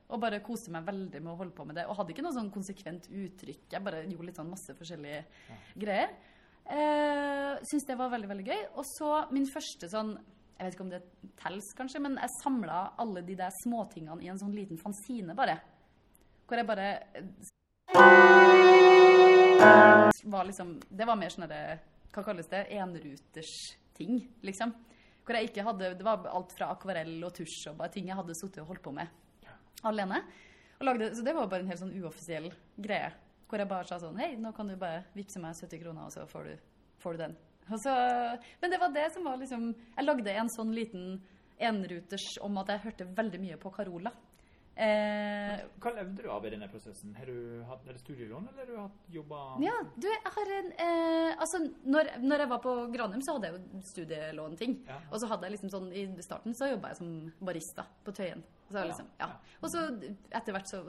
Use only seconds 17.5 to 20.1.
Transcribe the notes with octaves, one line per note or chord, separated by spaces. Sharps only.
F3 G3 F#4 B4
A2 G#3 B4